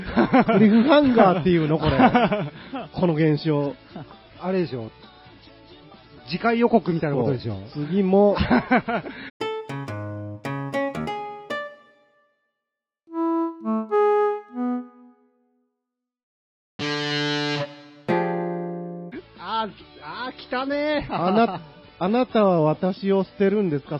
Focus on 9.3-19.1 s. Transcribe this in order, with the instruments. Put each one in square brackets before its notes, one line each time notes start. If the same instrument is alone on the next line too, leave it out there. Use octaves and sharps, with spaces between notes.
[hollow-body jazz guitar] A4
C#3
G#2
C#3
C#4
D#2
G#4
D5
[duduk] E4
A3
G#4
B3
[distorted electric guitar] D3
[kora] F3 D4 G4 G#4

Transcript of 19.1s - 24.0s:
あー、来たねー。あな、あなたは私を捨てるんですか？